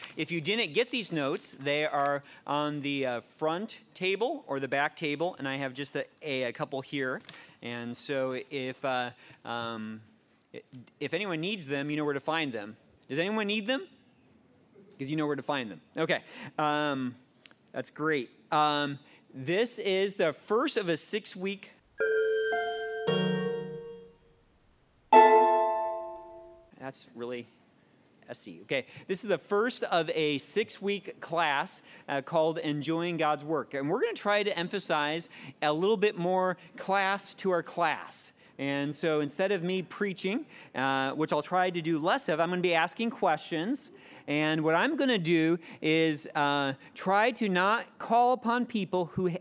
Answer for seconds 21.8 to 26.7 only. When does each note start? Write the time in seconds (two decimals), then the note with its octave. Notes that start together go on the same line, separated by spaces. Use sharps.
22.00 A4 G6
22.52 F5
23.07 D#3 F#3 A#4
25.12 F4 A4 E5 A5